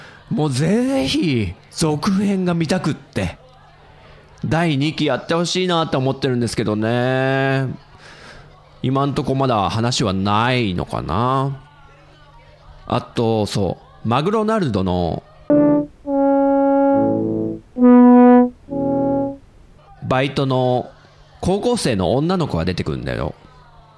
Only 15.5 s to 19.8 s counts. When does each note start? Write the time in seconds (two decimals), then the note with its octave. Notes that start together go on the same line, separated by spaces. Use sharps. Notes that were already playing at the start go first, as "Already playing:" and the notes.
Already playing: D2 C#3 E3 D4
16.04 C#4
16.92 B1 A2 E3
17.79 B3
18.67 E2 B2 C#4